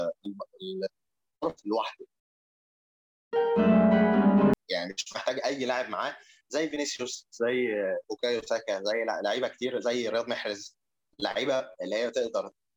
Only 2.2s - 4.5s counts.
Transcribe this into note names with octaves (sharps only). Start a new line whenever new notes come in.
A#4 G5
F#2 G#3 A3 D4 E5 G6
G#4 F#5 G5 B5
G3 G#3 B3 C#4 D#4
F2 G#2 D3 D#3 C4